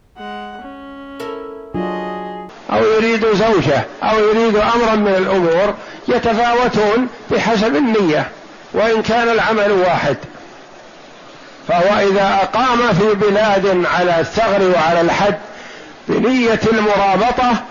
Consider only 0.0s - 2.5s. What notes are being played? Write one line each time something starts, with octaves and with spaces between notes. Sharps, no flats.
G#3 F#5
C#4
E4 A4 A#4
F#3 D4 F4 F#4 G#4 D#5